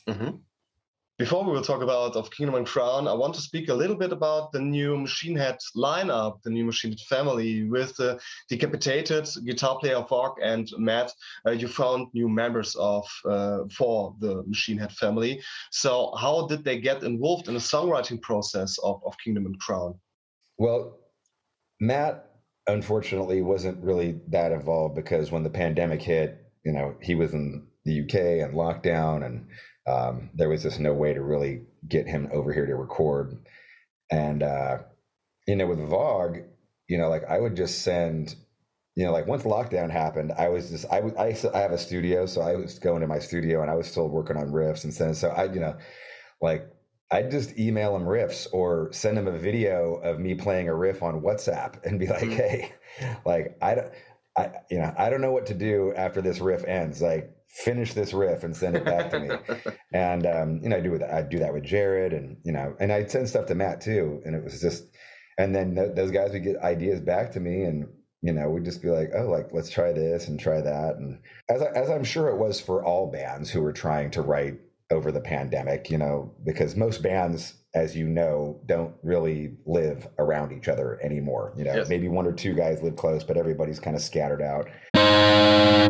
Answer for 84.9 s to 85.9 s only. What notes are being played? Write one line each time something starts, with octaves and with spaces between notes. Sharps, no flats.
D#4 C5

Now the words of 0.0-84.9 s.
Mm-hmm. Before we will talk about of Kingdom and Crown, I want to speak a little bit about the new Machine Head lineup, the new Machine Head family with the decapitated guitar player Vogg and Matt. Uh, you found new members of uh, for the Machine Head family. So how did they get involved in the songwriting process of, of Kingdom and Crown? Well, Matt unfortunately wasn't really that involved because when the pandemic hit, you know, he was in the UK and lockdown and um, there was just no way to really get him over here to record. And, uh, you know, with Vogg, you know, like I would just send, you know, like once lockdown happened, I was just, I, I, I have a studio. So I was going to my studio and I was still working on riffs and send. So I, you know, like I'd just email him riffs or send him a video of me playing a riff on WhatsApp and be like, mm-hmm. Hey, like I don't, I, you know, I don't know what to do after this riff ends. Like, finish this riff and send it back to me. and um, you know, I do with I do that with Jared, and you know, and I'd send stuff to Matt too. And it was just, and then th- those guys would get ideas back to me, and you know, we'd just be like, oh, like let's try this and try that. And as I, as I'm sure it was for all bands who were trying to write over the pandemic, you know, because most bands, as you know, don't really live around each other anymore. You know, yes. maybe one or two guys live close, but everybody's kind of scattered out,